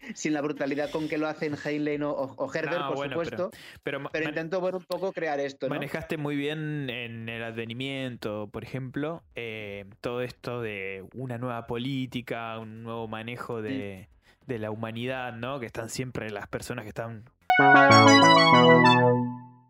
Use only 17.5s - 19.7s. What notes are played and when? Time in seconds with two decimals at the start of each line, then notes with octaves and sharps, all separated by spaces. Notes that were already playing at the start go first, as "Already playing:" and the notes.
Already playing: F#5
17.59 C#3
17.74 C#4
17.89 A2 C#6
18.06 C#4 B5
18.21 E3 B5
18.36 E3 C#6
18.52 B2 B5
18.68 B2
18.84 B2 A5